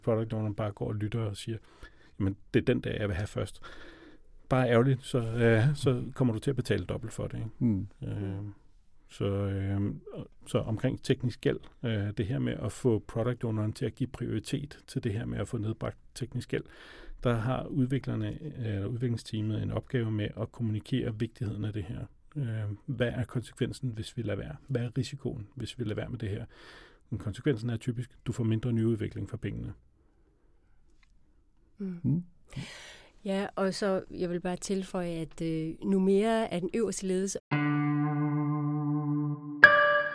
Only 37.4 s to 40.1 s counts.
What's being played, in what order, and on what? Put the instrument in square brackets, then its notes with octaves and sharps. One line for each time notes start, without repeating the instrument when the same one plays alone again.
[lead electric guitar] D3
[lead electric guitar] D5 [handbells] G#6